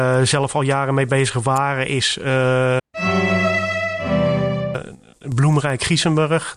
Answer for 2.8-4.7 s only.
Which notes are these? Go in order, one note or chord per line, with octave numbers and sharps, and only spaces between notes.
G2 F#3 E5
E2 C3 G3 D5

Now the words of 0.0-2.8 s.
zelf al jaren mee bezig waren, is